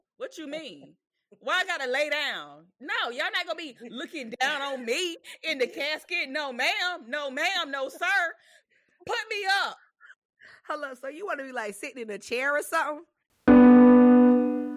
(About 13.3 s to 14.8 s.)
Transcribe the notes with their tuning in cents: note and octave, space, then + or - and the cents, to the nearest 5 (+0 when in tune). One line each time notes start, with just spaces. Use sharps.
B3 +0 D4 +10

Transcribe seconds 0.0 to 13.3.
What you mean? Why I gotta lay down? No, y'all not gonna be looking down on me in the casket. No, ma'am. No, ma'am. No, sir. Put me up. Hello. So you want to be like sitting in a chair or something?